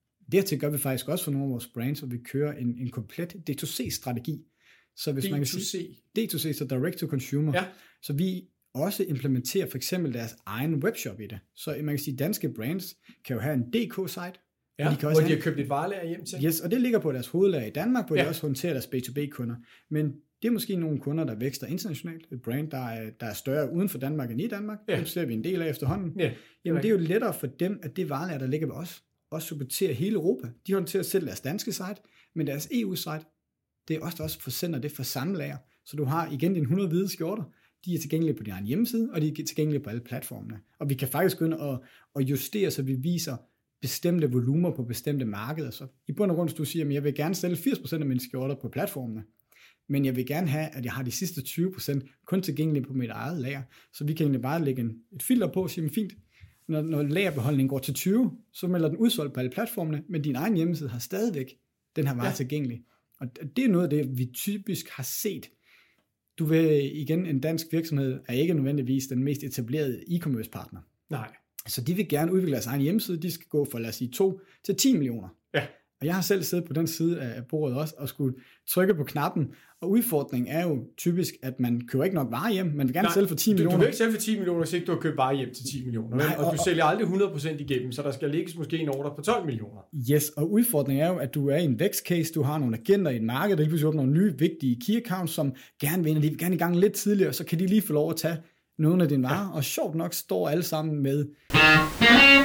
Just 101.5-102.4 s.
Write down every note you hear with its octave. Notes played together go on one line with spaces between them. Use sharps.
D#3
A#3
B3
C#4